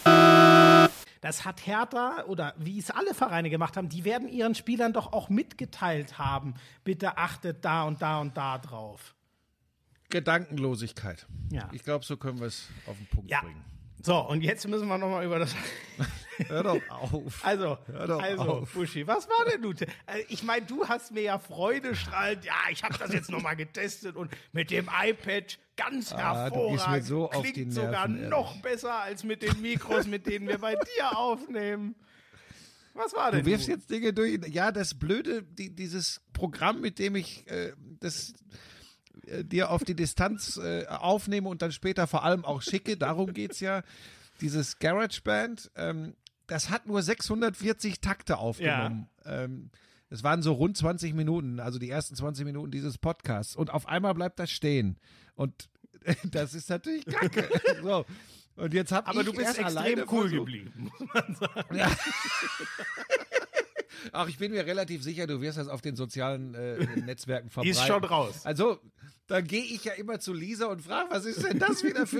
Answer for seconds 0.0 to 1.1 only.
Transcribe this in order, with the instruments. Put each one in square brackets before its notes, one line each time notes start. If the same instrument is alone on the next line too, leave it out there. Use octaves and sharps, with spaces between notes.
[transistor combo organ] E3 D#4 E4 F#4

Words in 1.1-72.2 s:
das hat Hertha oder wie es alle Vereine gemacht haben, die werden ihren Spielern doch auch mitgeteilt haben. Bitte achtet da und da und da drauf. Gedankenlosigkeit. Ja. Ich glaube, so können wir es auf den Punkt Ja. bringen. So, und jetzt müssen wir noch mal über das Hör doch auf. Also, Hör doch also auf. Buschi, was war denn du? Äh, Ich meine, du hast mir ja Freude strahlend, ja, ich habe das jetzt noch mal getestet und mit dem iPad ganz Ah, hervorragend. so Klingt Nerven, sogar ehrlich. noch besser als mit den Mikros, mit denen wir bei dir aufnehmen. Was war denn Du wirfst du? jetzt Dinge durch. Ja, das Blöde, die, dieses Programm, mit dem ich äh, das äh, dir auf die Distanz äh, aufnehme und dann später vor allem auch schicke, darum geht's ja. Dieses GarageBand, ähm, das hat nur 640 Takte aufgenommen. Ähm, es waren so rund 20 Minuten, also die ersten 20 Minuten dieses Podcasts. Und auf einmal bleibt das stehen. Und das ist natürlich kacke. so. Und jetzt hab Aber ich du bist extrem cool versucht- geblieben, muss man sagen. Ach, ich bin mir relativ sicher, du wirst das auf den sozialen äh, Netzwerken verbreiten. Ist schon raus. Also, da gehe ich ja immer zu Lisa und frage, was ist denn das wieder für